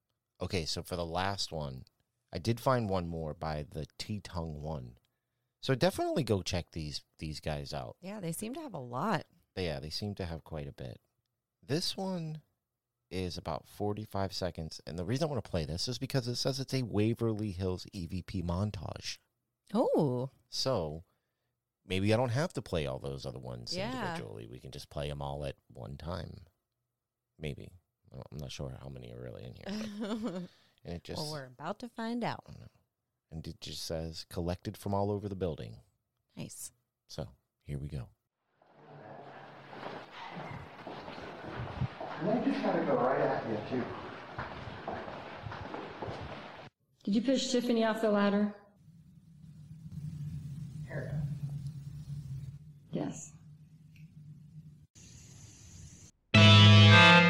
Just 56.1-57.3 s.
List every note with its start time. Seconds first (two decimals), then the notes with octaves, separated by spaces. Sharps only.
56.35 G#2 B4 E5
56.91 F3 C5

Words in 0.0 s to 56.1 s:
Okay, so for the last one, I did find one more by the T Tongue one. So definitely go check these these guys out. Yeah, they seem to have a lot. But yeah, they seem to have quite a bit. This one is about 45 seconds. And the reason I want to play this is because it says it's a Waverly Hills EVP montage. Oh. So maybe I don't have to play all those other ones Yeah. individually. We can just play them all at one time. Maybe. Well, I'm not sure how many are really in here. and it just well, we're about to find out. and it just says collected from all over the building. Nice. So here we go. And they just gotta go right at you too. Did you push Tiffany off the ladder? Yes.